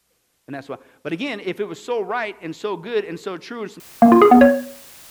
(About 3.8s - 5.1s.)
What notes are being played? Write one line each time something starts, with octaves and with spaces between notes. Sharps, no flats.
A#3
F4
G#4
B3
C#5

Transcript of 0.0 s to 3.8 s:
And that's why. But again, if it was so right and so good and so true, it's the